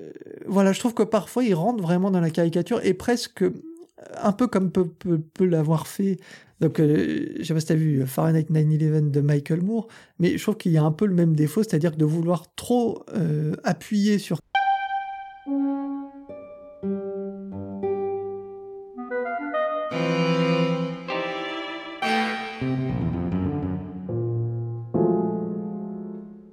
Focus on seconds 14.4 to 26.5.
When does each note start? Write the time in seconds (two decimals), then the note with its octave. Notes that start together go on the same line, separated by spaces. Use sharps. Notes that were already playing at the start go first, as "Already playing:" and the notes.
14.55 G5
15.47 C#4
16.29 D5
16.83 G3
17.52 G2
17.83 G4
18.96 B3
19.11 B4
19.25 F5
19.39 D4
19.53 D#5
19.91 E3 F3 C4
21.08 D#4 E4 G4 C5 D5
22.02 B2 A3 B3 G5
22.61 C3
22.78 C3
22.89 A#1
23.01 E2
23.13 F2
23.32 F#2
23.45 D3
23.63 F#2
24.09 A#2
24.94 F3 F#3 G#3 A3 F4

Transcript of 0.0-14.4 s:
voilà je trouve que parfois il rentre vraiment dans la caricature et presque un peu comme peut, l'avoir fait donc, euh, sais pas si t'as vu Fahrenheit 9/11 de Michael Moore, mais je trouve qu'il y a un peu le même défaut, c'est-à-dire de vouloir trop euh, appuyer sur